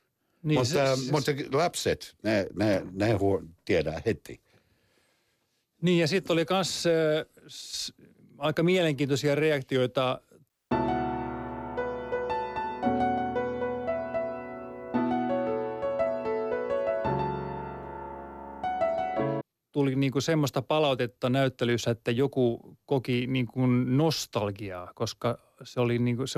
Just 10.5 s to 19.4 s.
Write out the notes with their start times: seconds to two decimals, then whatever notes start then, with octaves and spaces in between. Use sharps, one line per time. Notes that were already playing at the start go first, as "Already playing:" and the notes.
10.71 C#2 B2 B3 E4 A5
10.88 F#5
11.77 B4
12.12 B4
12.30 A5
12.56 A5
12.83 E2 B2 A3 C#4 F#5
13.00 F#5
13.18 F#5
13.36 B4
13.61 B4
13.87 E5
14.14 E5
14.94 B2 B3 E4 A5
15.11 F#5
15.29 C#5
15.47 A4
15.82 C#5
15.99 E5
16.25 A4
16.51 B4
16.70 C#5
16.87 E5
17.04 C#2 C#3 F#3 A5
17.19 A5
18.64 F#5
18.81 E5
18.98 F#5
19.16 C#3 A3 E4 C#5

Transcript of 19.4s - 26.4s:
Tuli niinku semmoista palautetta näyttelyssä, että joku koki niinku nostalgiaa, koska se oli, niinku, se